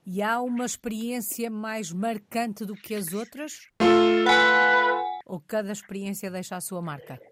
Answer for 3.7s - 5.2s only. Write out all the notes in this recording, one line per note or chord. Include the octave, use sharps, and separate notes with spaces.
A3 F4 A4
B4 F#5 G#5